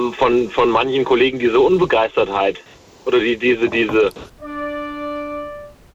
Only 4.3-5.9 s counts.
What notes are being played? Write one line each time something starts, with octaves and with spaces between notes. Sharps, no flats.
D4 D5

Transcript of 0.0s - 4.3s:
von, von manchen Kollegen diese Unbegeistertheit oder die, diese, diese,